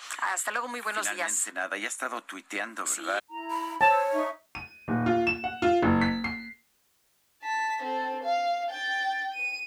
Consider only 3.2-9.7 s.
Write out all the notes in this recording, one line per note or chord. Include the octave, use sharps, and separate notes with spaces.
E4 A#5
B5
C5 C#5 A5 E6
D#4 E5 C#6
D#7
D#1
F4
E7
F#5
F4
F#1
B6
C7
A5 B6
C4 A4
F5
G5 A6
D#7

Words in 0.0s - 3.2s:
Hasta luego, muy buenos Finalmente, días. nada, ya ha estado tuiteando, ¿verdad?